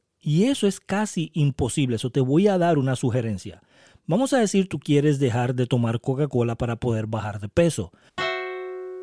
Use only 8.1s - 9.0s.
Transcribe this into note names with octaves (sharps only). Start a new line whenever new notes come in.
F#4 C5 E5 F#5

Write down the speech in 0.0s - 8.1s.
Y eso es casi imposible. Eso te voy a dar una sugerencia. Vamos a decir tú quieres dejar de tomar Coca-Cola para poder bajar de peso.